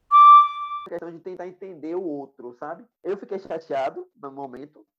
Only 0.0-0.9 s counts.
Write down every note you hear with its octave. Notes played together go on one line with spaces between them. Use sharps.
D6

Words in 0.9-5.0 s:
questão de tentar entender o outro, sabe? Eu fiquei chateado no momento,